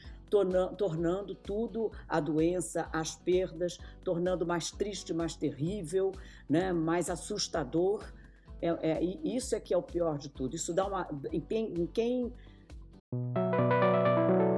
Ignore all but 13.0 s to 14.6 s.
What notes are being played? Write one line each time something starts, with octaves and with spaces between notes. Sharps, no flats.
B2
F#3 E5
B4
B2 D5
B4
F#3 D5
E5
B2 D5
E4
F#3
A4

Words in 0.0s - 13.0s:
tornando, tudo a doença, as perdas, tornando mais triste, mais terrível, né, mais assustador. É, é, isso é que é o pior de tudo. Isso dá uma. Em quem, em quem